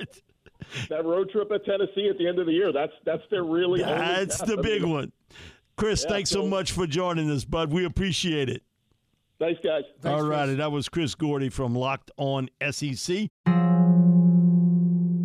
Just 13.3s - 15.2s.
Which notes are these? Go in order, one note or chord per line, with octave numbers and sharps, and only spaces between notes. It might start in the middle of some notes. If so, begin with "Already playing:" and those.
F3 F#3 G#4 E6 A#6